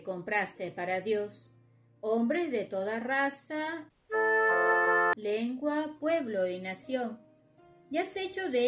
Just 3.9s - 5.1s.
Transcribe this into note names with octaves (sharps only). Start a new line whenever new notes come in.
A2 A4
F3
F3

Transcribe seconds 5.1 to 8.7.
lengua, pueblo y nación, y has hecho de